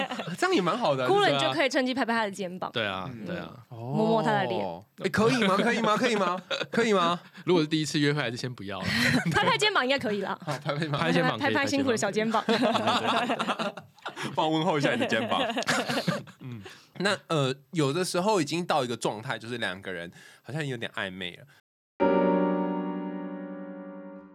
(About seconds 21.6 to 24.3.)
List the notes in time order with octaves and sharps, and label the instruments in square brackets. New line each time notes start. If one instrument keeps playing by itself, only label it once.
[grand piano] F#3 G3 B3 C#4 D4 A#4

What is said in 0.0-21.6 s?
这样也蛮好的。哭了你就可以趁机拍拍他的肩膀。对啊，对啊。摸摸他的脸哦，哎，可以吗？可以吗？可以吗？可以吗？如果是第一次约会，还是先不要了。拍拍肩膀应该可以啦，好，拍拍？拍肩膀拍拍辛苦的小肩膀。帮我问候一下你的肩膀。嗯，那呃，有的时候已经到一个状态，就是两个人好像有点暧昧了。